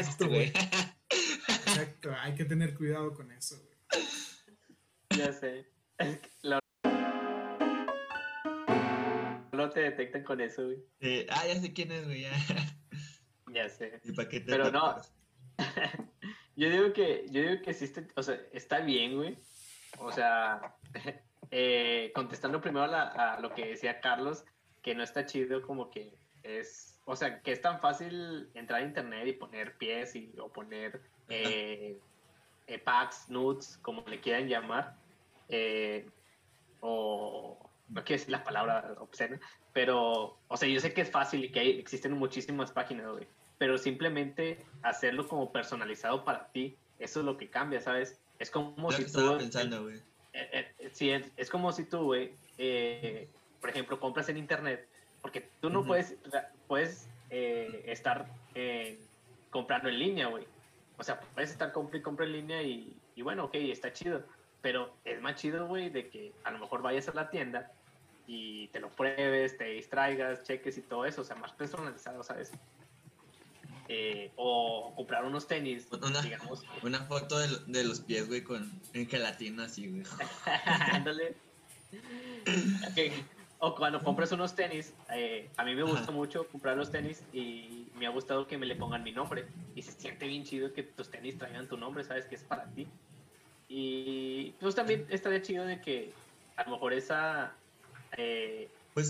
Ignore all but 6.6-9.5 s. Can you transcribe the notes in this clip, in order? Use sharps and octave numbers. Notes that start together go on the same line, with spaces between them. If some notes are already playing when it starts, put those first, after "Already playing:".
G#3 B3 C4 D4 F4 G#4
B3 C4 D4 D#4 G#4
C#5
A5 F#6
D#4
G#2 B2 A3 A#3 C4 F#4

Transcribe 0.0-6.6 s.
exacto, este güey. Exacto, hay que tener cuidado con eso, güey. Ya sé. Lo